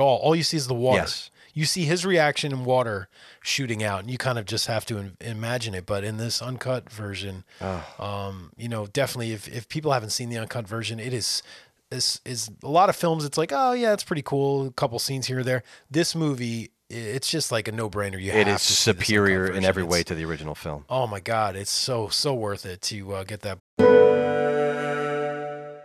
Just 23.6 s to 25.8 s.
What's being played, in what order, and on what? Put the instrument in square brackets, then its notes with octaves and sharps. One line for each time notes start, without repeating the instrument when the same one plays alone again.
[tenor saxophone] D3 [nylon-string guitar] B3 [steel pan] A4 B4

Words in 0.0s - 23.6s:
all. All you see is the water. Yes. You see his reaction in water shooting out, and you kind of just have to im- imagine it. But in this uncut version, um, you know, definitely if if people haven't seen the uncut version, it is. Is, is a lot of films. It's like, oh yeah, it's pretty cool. A couple scenes here or there. This movie, it's just like a no brainer. You it have is to see this uncut superior in every way to the original film. Oh my god, it's so so worth it to uh, get that